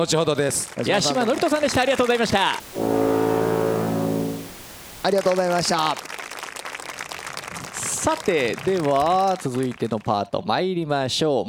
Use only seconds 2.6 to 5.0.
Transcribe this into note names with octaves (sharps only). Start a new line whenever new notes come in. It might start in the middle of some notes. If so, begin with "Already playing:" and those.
A1 F#3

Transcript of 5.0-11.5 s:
ありがとうございました。さてでは続いてのパート参りましょう。